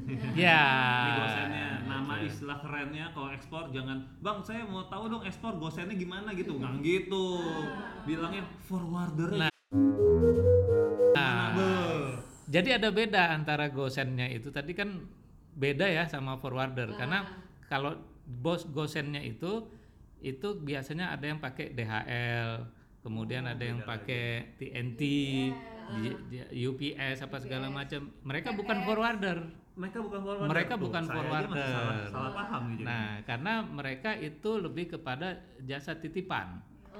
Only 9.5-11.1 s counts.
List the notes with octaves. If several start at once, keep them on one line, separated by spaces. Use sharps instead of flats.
G#2 C#4
G#4
E2
A#4
F#2 A#4
B4
G#2 A#4
B4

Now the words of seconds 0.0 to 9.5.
Ya. Ini gosennya. Nama istilah kerennya kalau ekspor jangan, bang saya mau tahu dong ekspor gosennya gimana gitu, nggak gitu. Bilangnya forwardernya Nah.